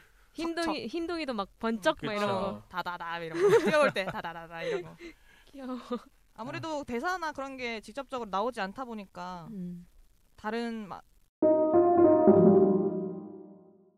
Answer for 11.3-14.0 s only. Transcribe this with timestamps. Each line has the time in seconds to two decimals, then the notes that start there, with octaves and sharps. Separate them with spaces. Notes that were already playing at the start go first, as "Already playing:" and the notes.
11.42 D#4
11.74 F4
11.97 F4
12.04 D#4
12.27 G3
12.35 F3
12.45 G3